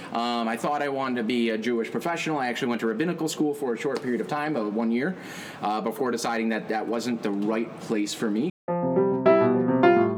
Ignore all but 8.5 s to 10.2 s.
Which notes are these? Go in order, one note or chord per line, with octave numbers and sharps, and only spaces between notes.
F3
C3
G3
C3
G3 E4
B2
F3
C3
G3 F4
A2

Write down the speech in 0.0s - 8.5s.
Um, I thought I wanted to be a Jewish professional. I actually went to rabbinical school for a short period of time, about one year, uh, before deciding that that wasn't the right place for me.